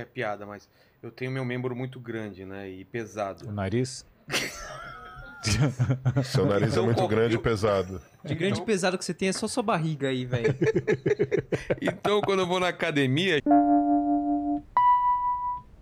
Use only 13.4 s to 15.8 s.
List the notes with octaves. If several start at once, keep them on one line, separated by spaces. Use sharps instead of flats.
D4 F5
B5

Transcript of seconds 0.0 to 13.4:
piada, mas eu tenho meu membro muito grande, né, e O pesado. nariz? Seu nariz Então, é muito grande eu- e pesado. De grande pesado que você tem é só sua barriga aí, velho. Então, quando eu vou na academia,